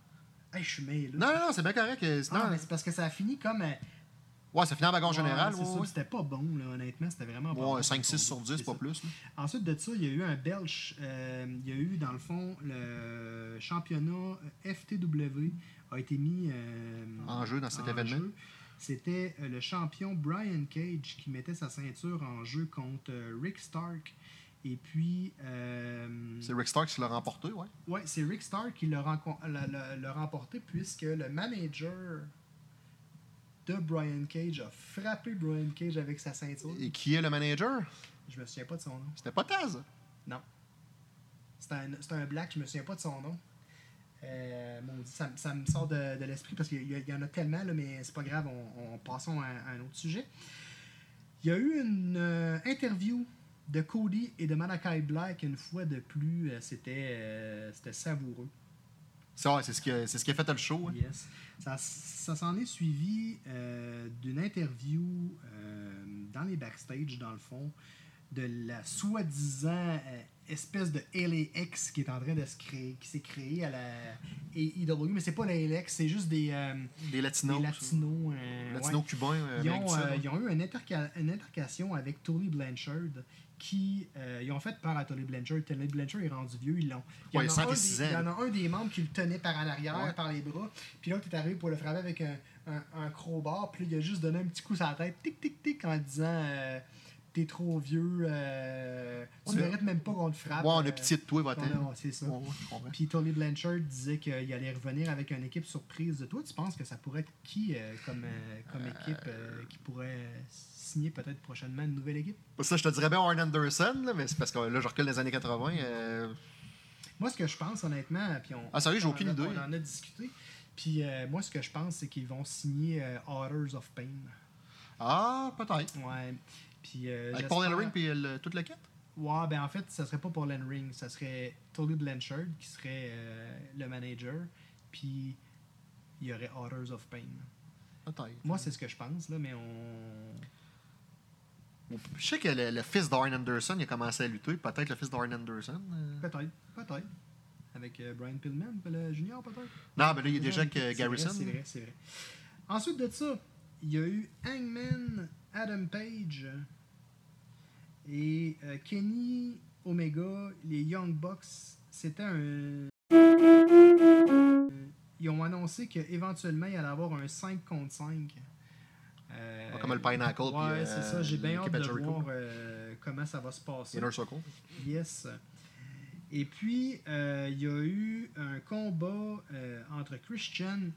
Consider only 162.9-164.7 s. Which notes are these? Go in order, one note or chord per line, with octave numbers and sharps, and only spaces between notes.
E4
E4
F4
E4
C#4